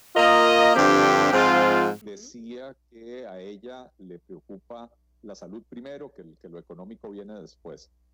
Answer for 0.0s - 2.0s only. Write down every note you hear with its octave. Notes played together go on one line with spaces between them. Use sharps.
A#3 F4 A#4 D#5
G2 D3 F3 C4 G4
G#2 F3 G#3 C4 F4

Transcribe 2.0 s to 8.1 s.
-huh. decía que a ella le preocupa la salud primero, que, que lo económico viene después.